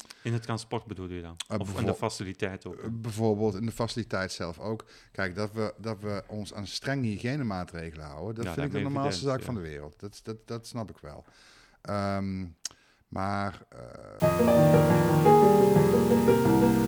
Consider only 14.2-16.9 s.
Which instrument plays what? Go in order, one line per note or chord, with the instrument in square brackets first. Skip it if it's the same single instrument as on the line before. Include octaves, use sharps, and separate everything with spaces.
[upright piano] F2 D#5
A#3
D5
D#3
F2 A#4
F2
D#3
A#3 G#4
G3
C3
F2
A#3
A#3
C3 A#4
C2
A#3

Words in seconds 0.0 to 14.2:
in het transport bedoel je dan? Eh, of in de faciliteit ook? eh, bijvoorbeeld in de faciliteit zelf ook. Kijk, dat we, dat we ons aan strenge hygiënemaatregelen houden, dat Ja, vind ik de normaalste zaak van de wereld. Dat, dat, dat snap ik wel. Ehm, maar eh,